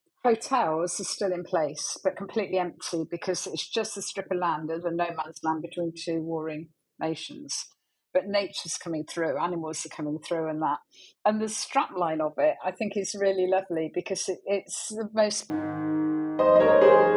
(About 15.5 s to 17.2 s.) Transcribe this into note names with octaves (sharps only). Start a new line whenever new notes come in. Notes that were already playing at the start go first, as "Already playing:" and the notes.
Already playing: G#2 D#3
C5 D#5
D#5
A#4 C#5
G#4 C5